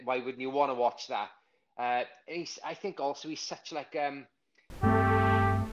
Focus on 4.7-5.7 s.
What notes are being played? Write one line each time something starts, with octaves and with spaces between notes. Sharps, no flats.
G2 A3 C4 G4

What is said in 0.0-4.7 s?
Why wouldn't you want to watch that? Uh, he's I think also he's such like um